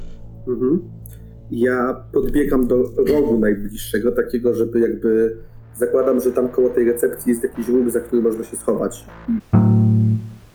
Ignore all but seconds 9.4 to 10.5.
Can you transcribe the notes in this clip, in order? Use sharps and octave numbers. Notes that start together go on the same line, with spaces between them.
A2 F#3